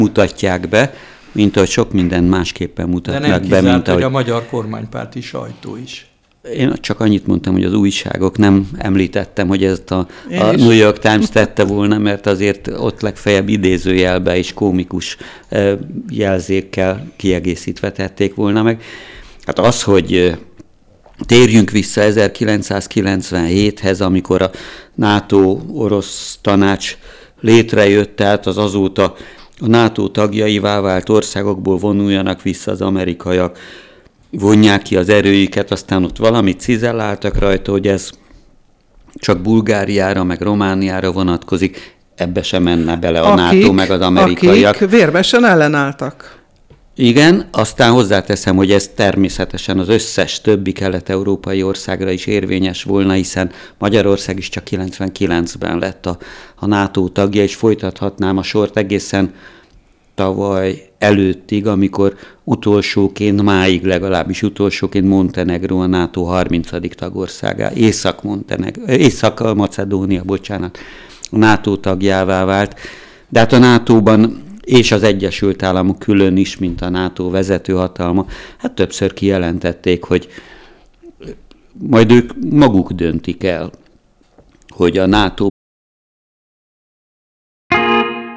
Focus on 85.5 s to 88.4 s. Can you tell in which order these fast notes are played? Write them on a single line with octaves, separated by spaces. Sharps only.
F4 G#4 A#3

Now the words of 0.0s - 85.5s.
mutatják be, mint ahogy sok minden másképpen mutatnak De nem kizárt, be, mint ahogy... hogy a magyar kormánypárti sajtó is. Én csak annyit mondtam, hogy az újságok, nem említettem, hogy ezt a, a New York Times tette volna, mert azért ott legfeljebb idézőjelbe és komikus jelzékkel kiegészítve tették volna meg. Hát az, hogy Térjünk vissza 1997-hez, amikor a NATO-orosz tanács létrejött, tehát az azóta a NATO tagjaivá vált országokból vonuljanak vissza az amerikaiak, vonják ki az erőiket, aztán ott valamit cizelláltak rajta, hogy ez csak Bulgáriára, meg Romániára vonatkozik, ebbe sem menne bele a akik, NATO, meg az amerikaiak. Akik vérmesen ellenálltak. Igen, aztán hozzáteszem, hogy ez természetesen az összes többi kelet-európai országra is érvényes volna, hiszen Magyarország is csak 99-ben lett a, a NATO tagja, és folytathatnám a sort egészen tavaly előttig, amikor utolsóként, máig legalábbis utolsóként Montenegro a NATO 30. tagországá, Észak-Montenegro, Észak-Macedónia, bocsánat, a NATO tagjává vált. De hát a NATO-ban és az Egyesült Államok külön is, mint a NATO vezetőhatalma, hát többször kijelentették, hogy majd ők maguk döntik el, hogy a NATO